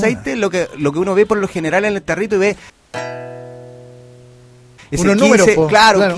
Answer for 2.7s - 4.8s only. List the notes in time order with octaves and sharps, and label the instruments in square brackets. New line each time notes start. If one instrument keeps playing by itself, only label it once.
[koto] B2 E4 A#5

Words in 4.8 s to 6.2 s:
ese Unos 15, números, po, claro, claro.